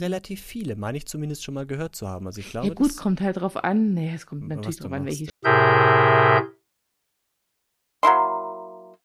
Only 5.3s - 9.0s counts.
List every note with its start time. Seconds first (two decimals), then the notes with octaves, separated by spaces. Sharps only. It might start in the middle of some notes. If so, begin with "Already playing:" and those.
5.45 A2 C3 G#4 A#4 E5 G6
8.03 F#3 A#3 E4 C6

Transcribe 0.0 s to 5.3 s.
relativ viele, meine ich zumindest schon mal gehört zu haben. Also ich glaube, ja gut, kommt halt drauf an. Nee, es kommt natürlich drauf an, welche ja.